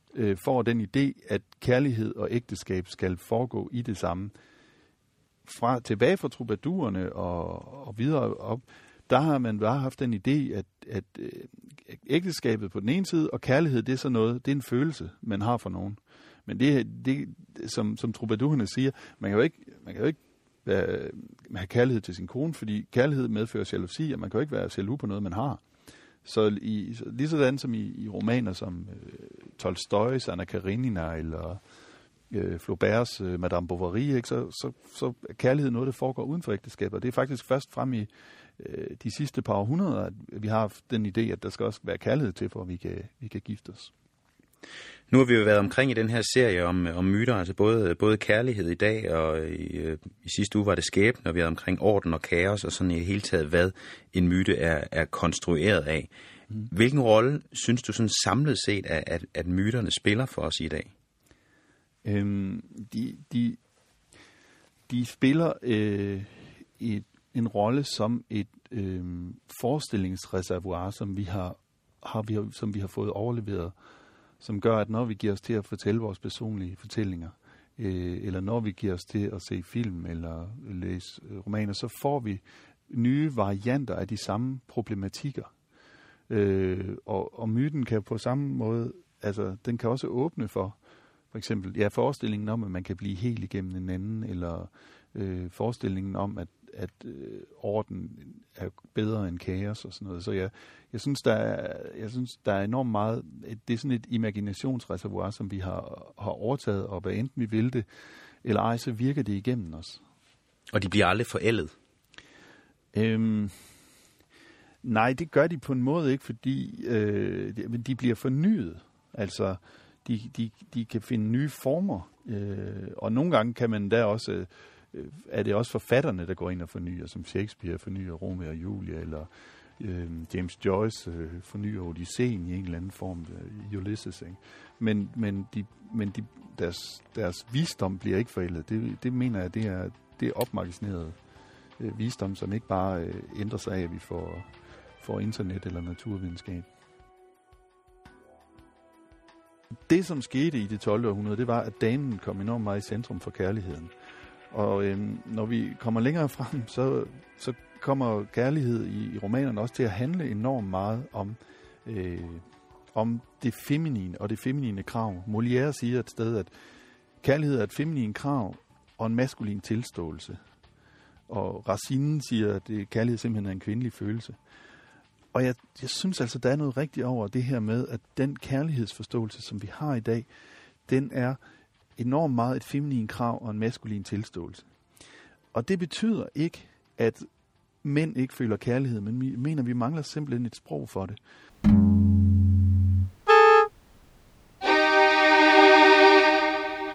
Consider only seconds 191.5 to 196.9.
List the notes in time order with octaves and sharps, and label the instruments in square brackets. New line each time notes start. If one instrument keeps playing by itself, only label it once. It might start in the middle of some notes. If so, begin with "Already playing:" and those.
[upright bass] F#2 G#3
[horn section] G#4 A4
[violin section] D#4 G4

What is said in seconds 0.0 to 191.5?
øh, får den idé, at kærlighed og ægteskab skal foregå i det samme. Fra, tilbage fra troubadourerne og, og videre op, der har man bare haft den idé, at, at øh, ægteskabet på den ene side, og kærlighed, det er så noget, det er en følelse, man har for nogen. Men det, det som, som troubadourerne siger, man kan jo ikke, man kan jo ikke være, have kærlighed til sin kone, fordi kærlighed medfører jalousi, og man kan jo ikke være jaloux på noget, man har. Så i, lige sådan som i, i romaner som øh, Tolstoy's Anna Karenina eller øh, Flaubert's øh, Madame Bovary, ikke, så, så, så er kærlighed noget, der foregår uden for ægteskabet. Det er faktisk først frem i øh, de sidste par århundreder, at vi har haft den idé, at der skal også være kærlighed til, for at vi kan, vi kan gifte os. Nu har vi jo været omkring i den her serie om, om myter, altså både, både kærlighed i dag, og i, øh, i sidste uge var det skæbne, og vi har omkring orden og kaos, og sådan i hele taget, hvad en myte er, er konstrueret af. Mm. Hvilken rolle synes du sådan samlet set, at, at, at myterne spiller for os i dag? Øhm, de, de, de spiller øh, et, en rolle som et øh, forestillingsreservoir, som vi har, har vi, som vi har fået overleveret som gør, at når vi giver os til at fortælle vores personlige fortællinger, øh, eller når vi giver os til at se film eller læse øh, romaner, så får vi nye varianter af de samme problematikker. Øh, og, og myten kan på samme måde, altså den kan også åbne for, for eksempel, ja, forestillingen om, at man kan blive helt igennem en anden, eller øh, forestillingen om, at at øh, orden er bedre end kaos og sådan noget. Så jeg, jeg, synes, der er, jeg synes, der er enormt meget, det er sådan et imaginationsreservoir, som vi har, har overtaget, og hvad enten vi vil det, eller ej, så virker det igennem os. Og de bliver aldrig forældet? Øhm, nej, det gør de på en måde ikke, fordi øh, de, de bliver fornyet. Altså, de, de, de kan finde nye former, øh, og nogle gange kan man da også... Øh, Øh, er det også forfatterne, der går ind og fornyer, som Shakespeare fornyer Romeo og Julia, eller øh, James Joyce øh, fornyer Odysseen i en eller anden form, øh, Ulysses. Ikke? Men, men, de, men de, deres, deres visdom bliver ikke forældet. Det, det mener jeg, det er, det er opmagasineret øh, visdom, som ikke bare øh, ændrer sig af, at vi får, får internet eller naturvidenskab. Det, som skete i det 12. århundrede, det var, at damen kom enormt meget i centrum for kærligheden. Og øhm, når vi kommer længere frem, så, så kommer kærlighed i, i romanerne også til at handle enormt meget om, øh, om det feminine og det feminine krav. Molière siger et sted, at kærlighed er et feminin krav og en maskulin tilståelse. Og Racine siger, at det, kærlighed simpelthen er en kvindelig følelse. Og jeg, jeg synes altså, der er noget rigtigt over det her med, at den kærlighedsforståelse, som vi har i dag, den er enormt meget et feminin krav og en maskulin tilståelse. Og det betyder ikke, at mænd ikke føler kærlighed, men vi mener, vi mangler simpelthen et sprog for det.